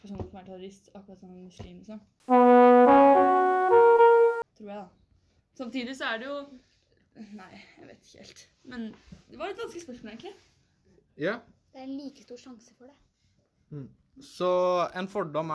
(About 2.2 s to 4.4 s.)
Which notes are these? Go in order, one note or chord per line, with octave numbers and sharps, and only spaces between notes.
B3
C#4
F#4
A#4
A#4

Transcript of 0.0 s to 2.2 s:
person som er terrorist, akkurat som en muslim, liksom.